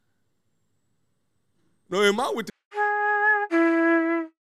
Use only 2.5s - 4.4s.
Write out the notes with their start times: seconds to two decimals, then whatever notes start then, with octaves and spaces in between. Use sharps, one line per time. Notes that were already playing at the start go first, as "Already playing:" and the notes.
2.73 G#4
3.50 E4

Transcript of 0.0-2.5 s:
No, a man with